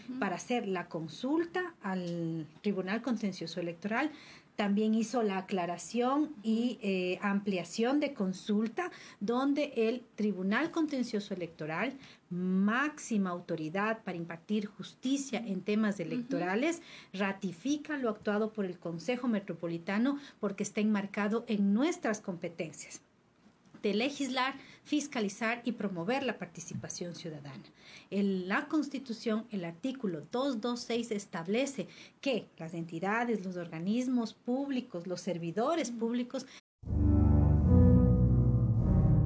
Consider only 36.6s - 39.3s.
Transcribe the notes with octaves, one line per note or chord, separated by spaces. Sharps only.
G1 D2 D3
B1 F2 A#2 D#3 B3
B1 A2
F1 A#1 F2 D#3 F#3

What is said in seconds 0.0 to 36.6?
para hacer la consulta al Tribunal Contencioso Electoral, también hizo la aclaración y eh, ampliación de consulta donde el Tribunal Contencioso Electoral, máxima autoridad para impartir justicia en temas electorales, ratifica lo actuado por el Consejo Metropolitano porque está enmarcado en nuestras competencias de legislar, fiscalizar y promover la participación ciudadana. En la Constitución, el artículo 226 establece que las entidades, los organismos públicos, los servidores públicos,